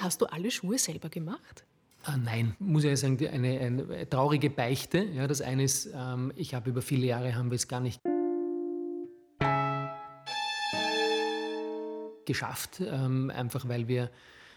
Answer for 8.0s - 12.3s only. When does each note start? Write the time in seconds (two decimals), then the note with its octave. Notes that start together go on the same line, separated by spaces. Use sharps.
8.05 D4 F4
9.41 C#3 E5 G#5 B6
10.28 G#5 A5
10.73 A3 D#4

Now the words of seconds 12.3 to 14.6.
geschafft, ähm, einfach weil wir